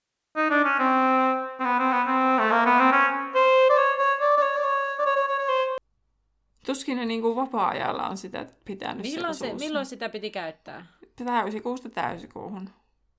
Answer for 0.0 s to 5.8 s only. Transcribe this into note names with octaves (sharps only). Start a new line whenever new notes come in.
D#4
D4
C#4
C4
C4
B3
C4
B3
C4
A3
A#3
B3
C4
C#4
C5
D5
C#5
C#5
D5
D5
C#5
D5
C#5
D5
C#5
C#5
C#5
C#5
C5